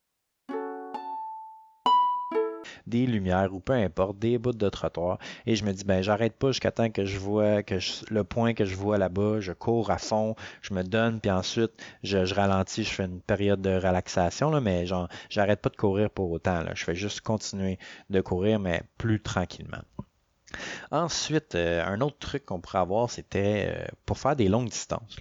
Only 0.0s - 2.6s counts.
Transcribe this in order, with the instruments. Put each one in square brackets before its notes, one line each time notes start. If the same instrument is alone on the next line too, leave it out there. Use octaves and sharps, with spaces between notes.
[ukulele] C#4 F#4 A4
A5
B5
E4 A4